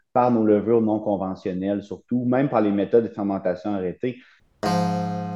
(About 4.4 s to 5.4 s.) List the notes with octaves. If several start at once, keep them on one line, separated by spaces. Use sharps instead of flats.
G#2 F3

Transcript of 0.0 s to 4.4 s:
par nos levures non conventionnelles, surtout, même par les méthodes de fermentation arrêtée.